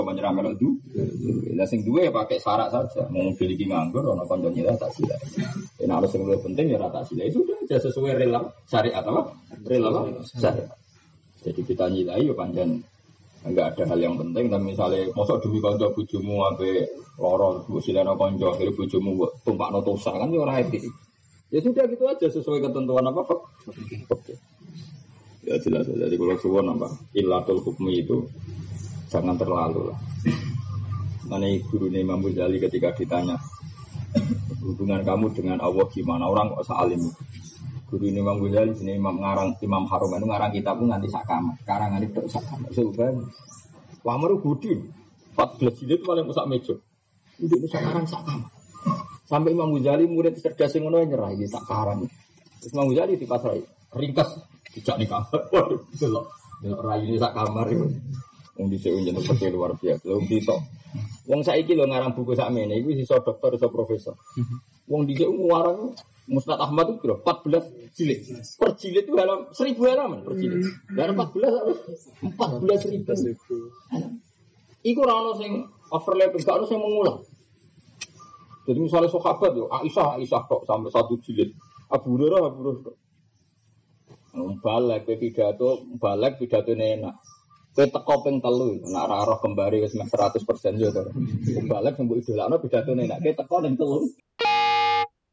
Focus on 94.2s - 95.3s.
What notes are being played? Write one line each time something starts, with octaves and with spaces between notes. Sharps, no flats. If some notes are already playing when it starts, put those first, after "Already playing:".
A#4 G#5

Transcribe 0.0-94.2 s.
menyerah melok du. Nah sing ya pakai syarat saja. Mau memiliki nganggur, orang konco nilai tak sila. Ini harus yang lebih penting ya rata sila. Itu sudah aja sesuai rela syariat apa? Rela apa? Syariat. Jadi kita nilai ya panjang enggak ada hal yang penting. Dan misalnya mosok demi konco bujumu sampai lorong bu silano konco akhirnya bujumu tumpak notosa kan ya orang etik. Ya sudah gitu aja sesuai ketentuan apa oke. Ya jelas jadi kalau suwon apa ilatul hukmi itu jangan terlalu lah. Mana guru Imam Ghazali ketika ditanya hubungan kamu dengan Allah gimana? Orang kok salim guru Imam Ghazali sini Imam ngarang Imam Harum. Itu ngarang kitab pun nanti sakama karangan itu sakama sebenarnya Wamaru Budi 14 jilid paling sak meja. Itu ini sekarang sakama sampai Imam Ghazali murid cerdas yang ngono nyerah ini tak karang terus Imam Ghazali di pasar ringkas tidak nih kamar. Waduh Delok ini sak kamar itu Wong jenis seperti luar biasa. Wong di Wong saiki lo ngarang buku sak mene iku iso dokter iso profesor. Wong di sini ngarang Musnad Ahmad itu berapa? 14 jilid. Per jilid itu dalam 1000 halaman per jilid. Dan 14 14 ribu. Iku ora ono sing overlapping, gak ono sing mengulang. Jadi misalnya sahabat yo Aisyah Aisyah kok sampai satu jilid. Abu Hurairah Abu Hurairah kok. Balik pidato, balik pidato enak. Kowe teko ping telu, nak kembari wis 100% yo to. Balik sing mbok idolakno pidatone nek kowe teko ning telu